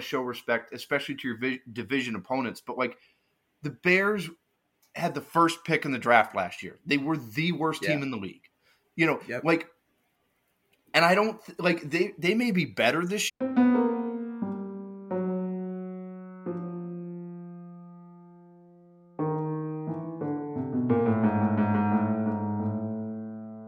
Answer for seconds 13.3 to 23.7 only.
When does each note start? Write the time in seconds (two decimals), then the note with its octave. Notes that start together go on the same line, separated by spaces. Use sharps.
13.40 C4
13.56 B3
13.74 A#3
14.42 G3
15.11 F#3
16.46 F3
19.19 D#3
19.87 E3
20.21 D3
20.56 C3
20.73 B2
20.89 A#2
21.06 A2
21.23 G#2
21.40 A2
21.58 G#2
21.74 G#2
21.91 A2
22.26 G#2
22.59 A2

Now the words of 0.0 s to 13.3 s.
to show respect, especially to your vi- division opponents. But like the Bears had the first pick in the draft last year; they were the worst yeah. team in the league. You know, yep. like, and I don't like they they may be better this